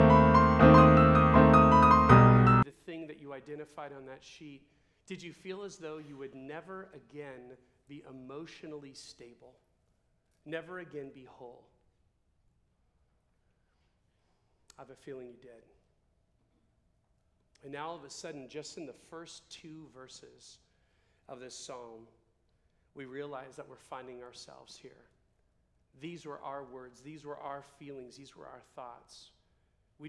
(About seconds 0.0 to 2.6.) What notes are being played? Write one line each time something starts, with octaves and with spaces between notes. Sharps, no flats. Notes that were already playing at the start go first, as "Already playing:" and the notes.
Already playing: D#2 D#3 A3 C4
B5
C6
D#2 D#3 A3 C4 D#6
C6
D#6
E6
D#6
D#2 D#3 A3 C4 C6
D#6
B5
D#6
C6
B1 B2 G3 D#6
E6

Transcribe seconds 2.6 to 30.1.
the thing that you identified on that sheet, did you feel as though you would never again be emotionally stable, never again be whole? I have a feeling you did. And now, all of a sudden, just in the first two verses of this psalm, we realize that we're finding ourselves here. These were our words, these were our feelings, these were our thoughts. We